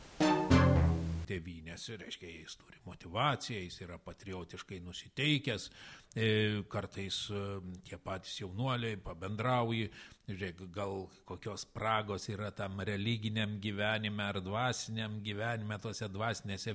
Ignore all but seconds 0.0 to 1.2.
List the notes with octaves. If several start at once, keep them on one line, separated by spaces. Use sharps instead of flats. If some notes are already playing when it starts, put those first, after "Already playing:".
D#3 F#3 D#4 A5
F2 C3 C4 D4 C#5 C6
E2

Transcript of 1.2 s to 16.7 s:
tėvynės. Ir, reiškia, jis turi motivaciją, jis yra patriotiškai nusiteikęs, kartais e, tie patys jaunuoliai pabendrauji, žiūrėk, gal kokios pragos yra tam religiniam gyvenime ar dvasiniam gyvenime, tose dvasinėse